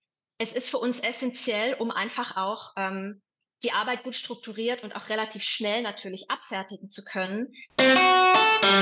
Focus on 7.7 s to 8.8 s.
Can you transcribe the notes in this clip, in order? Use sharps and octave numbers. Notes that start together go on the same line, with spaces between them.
C4
F#4
A4
G3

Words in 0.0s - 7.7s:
es ist für uns essentiell, um einfach auch ähm, die Arbeit gut strukturiert und auch relativ schnell natürlich abfertigen zu können,